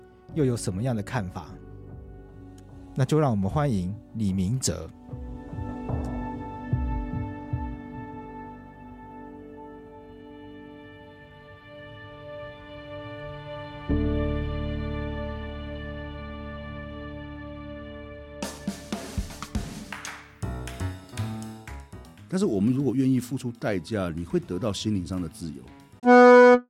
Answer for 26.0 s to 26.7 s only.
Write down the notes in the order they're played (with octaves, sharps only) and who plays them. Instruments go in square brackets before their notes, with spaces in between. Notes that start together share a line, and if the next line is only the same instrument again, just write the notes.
[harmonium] B3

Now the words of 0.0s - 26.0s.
又有什么样的看法？那就让我们欢迎李明哲。但是我们如果愿意付出代价，你会得到心灵上的自由。